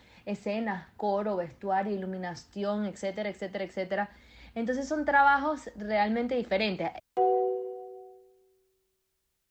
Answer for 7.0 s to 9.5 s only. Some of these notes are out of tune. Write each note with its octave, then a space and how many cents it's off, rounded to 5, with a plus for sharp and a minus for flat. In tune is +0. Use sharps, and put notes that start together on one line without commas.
F#4 +45 B4 +0 F#5 +0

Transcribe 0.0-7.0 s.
escenas, coro, vestuario, iluminación, etcétera, etcétera, etcétera. Entonces son trabajos realmente diferentes.